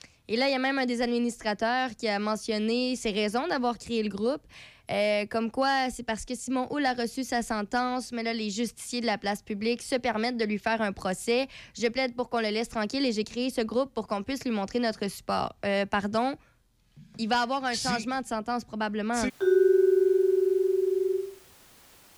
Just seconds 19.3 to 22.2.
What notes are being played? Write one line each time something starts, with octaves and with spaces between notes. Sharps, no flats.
F#4 G4